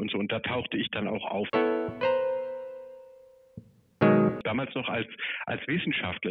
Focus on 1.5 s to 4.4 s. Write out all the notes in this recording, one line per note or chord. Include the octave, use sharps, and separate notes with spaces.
B3 E4 A4 C#5
B4 C5 A#5
B2 D#3 F#3 G#3